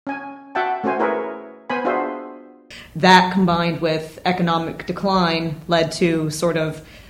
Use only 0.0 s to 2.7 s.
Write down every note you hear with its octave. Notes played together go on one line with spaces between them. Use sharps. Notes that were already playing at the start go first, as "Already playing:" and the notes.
C#4 G#5
F#4 E5 F#5 G5 A5
A3 C#4 F#4 C5 G#5
E4 G#4 A#4 B4 C#5 E5
B3 C5 G#5 B5
D4 F4 F#4 G#4 C5 E5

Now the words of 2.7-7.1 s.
that combined with economic decline led to sort of